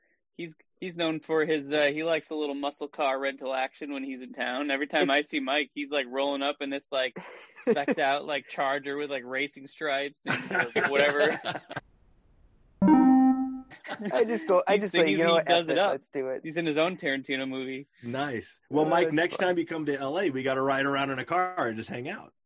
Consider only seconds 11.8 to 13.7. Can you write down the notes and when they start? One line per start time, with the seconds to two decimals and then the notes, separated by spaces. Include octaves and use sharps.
12.82 G3
12.88 D#4
12.93 C4